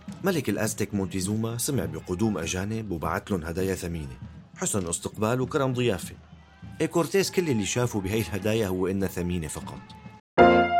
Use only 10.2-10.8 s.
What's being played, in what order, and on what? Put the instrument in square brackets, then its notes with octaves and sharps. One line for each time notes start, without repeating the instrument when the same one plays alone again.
[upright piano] F2 F3 A#3 F4 C5 [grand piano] F5